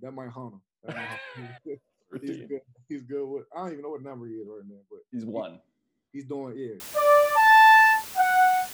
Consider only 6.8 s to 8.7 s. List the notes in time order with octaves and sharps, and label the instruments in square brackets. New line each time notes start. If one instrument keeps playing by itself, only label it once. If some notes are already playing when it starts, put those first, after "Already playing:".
[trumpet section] D5
A5
F#5